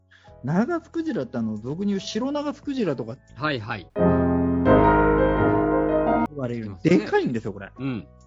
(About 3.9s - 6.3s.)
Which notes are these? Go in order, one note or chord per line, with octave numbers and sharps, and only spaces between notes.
F2 C3 F3 G#3 C4 D#5
G#1 G#2 G#3 D#4 C5
A#4
A#4
C5
G#1 G#2 G#3 F4 A#4
A#4
C5
D#5
A#2 A#3 D#4 F5